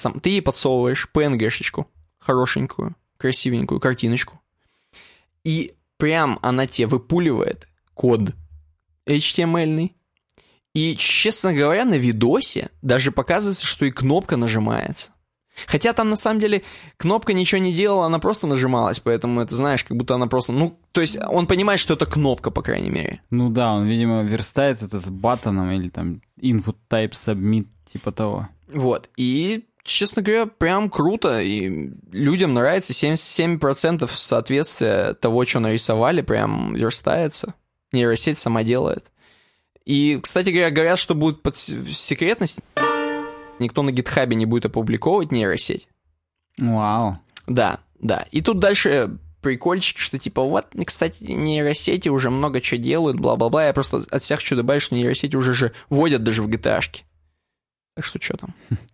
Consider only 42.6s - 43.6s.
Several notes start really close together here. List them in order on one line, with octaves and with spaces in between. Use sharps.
D5 D4 A#4